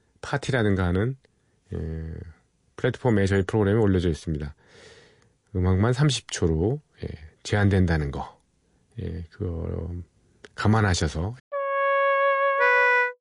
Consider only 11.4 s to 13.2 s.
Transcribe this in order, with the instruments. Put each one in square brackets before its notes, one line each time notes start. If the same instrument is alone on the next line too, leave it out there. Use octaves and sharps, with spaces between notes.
[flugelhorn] C#5
[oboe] B4